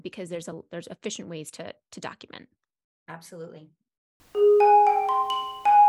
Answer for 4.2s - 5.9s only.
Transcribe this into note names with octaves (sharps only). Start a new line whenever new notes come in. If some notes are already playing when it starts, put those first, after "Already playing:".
G#4
G#5
G5
C6
F#7
G#5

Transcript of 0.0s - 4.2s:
because there's a there's efficient ways to to document. Absolutely.